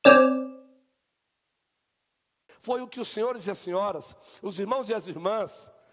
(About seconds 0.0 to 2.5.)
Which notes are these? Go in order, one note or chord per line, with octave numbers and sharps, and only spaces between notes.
C4 C#4 D5 E7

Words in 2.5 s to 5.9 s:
Foi o que os senhores e as senhoras, os irmãos e as irmãs,